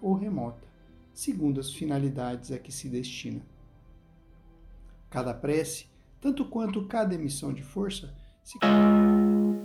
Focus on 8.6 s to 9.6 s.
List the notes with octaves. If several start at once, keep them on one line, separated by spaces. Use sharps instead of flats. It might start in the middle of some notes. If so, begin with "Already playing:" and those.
G#3 F4 C#5 D#5 E5